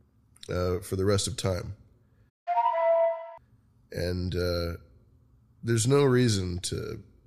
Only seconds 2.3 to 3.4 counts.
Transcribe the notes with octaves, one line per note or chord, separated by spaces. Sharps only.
F5
A#5
B5
E5